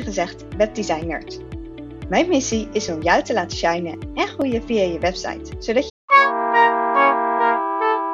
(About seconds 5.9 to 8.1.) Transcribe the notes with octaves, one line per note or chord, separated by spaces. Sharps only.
A#3 E4 G4 C#5 C#6
A#4 A#5
C#4 C#5
A#3 A#4
A4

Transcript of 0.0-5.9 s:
gezegd webdesigner. Mijn missie is om jou te laten shinen en groeien via je website, zodat